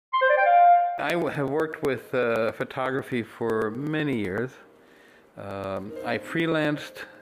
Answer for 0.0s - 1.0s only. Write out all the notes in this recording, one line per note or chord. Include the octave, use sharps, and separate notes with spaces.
C6
C5
D5
G5
F5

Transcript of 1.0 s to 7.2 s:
I have worked with uh, photography for many years. Um, I freelanced